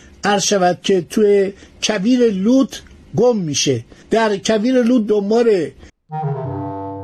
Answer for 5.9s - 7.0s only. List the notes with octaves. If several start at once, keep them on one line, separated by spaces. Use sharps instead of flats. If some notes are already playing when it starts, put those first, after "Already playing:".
D#3
C#3
C3
G2